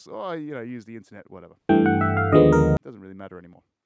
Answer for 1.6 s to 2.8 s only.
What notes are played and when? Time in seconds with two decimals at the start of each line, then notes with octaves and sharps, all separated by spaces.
1.69 G2 E3 A3 G5
1.86 F#5
2.01 E5
2.17 F5
2.32 D#2 D3 F3 G#3 B3 D#5
2.53 A#4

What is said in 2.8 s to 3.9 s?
Doesn't really matter anymore.